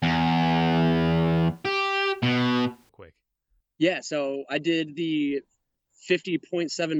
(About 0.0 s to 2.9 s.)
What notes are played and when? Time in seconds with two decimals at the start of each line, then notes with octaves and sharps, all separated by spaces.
0.03 E2
1.65 G4
2.23 B2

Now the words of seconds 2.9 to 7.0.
quick. Yeah, so I did the 50.7